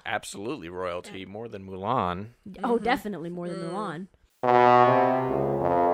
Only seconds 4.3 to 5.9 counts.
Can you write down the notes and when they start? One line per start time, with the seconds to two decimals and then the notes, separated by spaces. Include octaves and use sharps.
4.44 B2
4.87 C3
5.29 C#2
5.60 F2